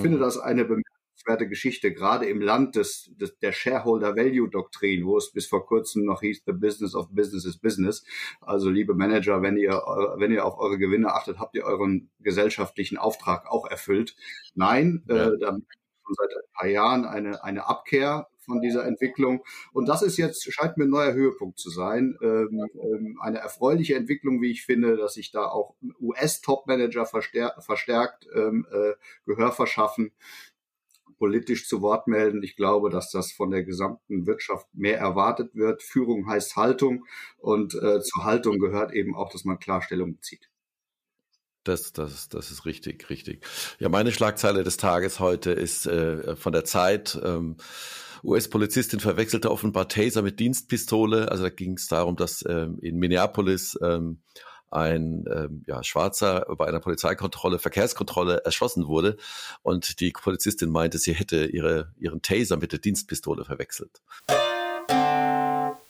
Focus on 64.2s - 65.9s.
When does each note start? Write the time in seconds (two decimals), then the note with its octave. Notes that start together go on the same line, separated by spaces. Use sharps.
64.29 D#4 F4 C5 D5
64.89 D3 C4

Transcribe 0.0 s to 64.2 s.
finde das eine bemerkenswerte Geschichte, gerade im Land des, des, der Shareholder-Value-Doktrin, wo es bis vor kurzem noch hieß, the business of business is business. Also liebe Manager, wenn ihr, eu- wenn ihr auf eure Gewinne achtet, habt ihr euren gesellschaftlichen Auftrag auch erfüllt. Nein, Ja. äh, schon seit ein paar Jahren eine, eine Abkehr von dieser Entwicklung. Und das ist jetzt, scheint mir ein neuer Höhepunkt zu sein. Ähm, ähm, eine erfreuliche Entwicklung, wie ich finde, dass sich da auch US-Top-Manager verstärkt, verstärkt ähm, äh, Gehör verschaffen, politisch zu Wort melden. Ich glaube, dass das von der gesamten Wirtschaft mehr erwartet wird. Führung heißt Haltung und äh, zur Haltung gehört eben auch, dass man Klarstellung bezieht. Das, das, das ist richtig, richtig. Ja, meine Schlagzeile des Tages heute ist äh, von der Zeit. Ähm, US-Polizistin verwechselte offenbar Taser mit Dienstpistole. Also da ging es darum, dass ähm, in Minneapolis ähm, ein ähm, ja, Schwarzer bei einer Polizeikontrolle, Verkehrskontrolle erschossen wurde. Und die Polizistin meinte, sie hätte ihre, ihren Taser mit der Dienstpistole verwechselt.